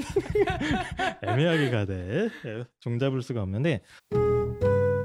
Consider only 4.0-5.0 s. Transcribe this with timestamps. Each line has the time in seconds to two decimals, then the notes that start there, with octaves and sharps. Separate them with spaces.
4.12 D#1 B1 G#4
4.61 G2 C#3 B4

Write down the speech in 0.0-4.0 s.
애매하게 가대. 예, 종잡을 수가 없는데